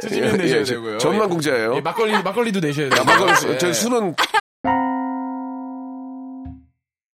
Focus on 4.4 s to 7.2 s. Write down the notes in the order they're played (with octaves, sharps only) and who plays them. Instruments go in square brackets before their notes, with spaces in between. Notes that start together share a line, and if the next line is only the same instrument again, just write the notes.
[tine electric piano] C4 F5 F#5 A#5 B5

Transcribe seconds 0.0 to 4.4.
찌면 예, 내셔야 예, 되고요. 전만 공짜예요. 예, 막걸리 막걸리도 내셔야 돼요. 막걸리 수- 예. 저 술은